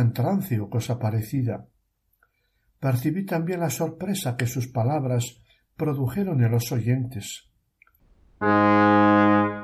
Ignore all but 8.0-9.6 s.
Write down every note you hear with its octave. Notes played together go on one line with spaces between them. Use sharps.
G#2 G#3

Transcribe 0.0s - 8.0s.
en trance o cosa parecida. Percibí también la sorpresa que sus palabras produjeron en los oyentes.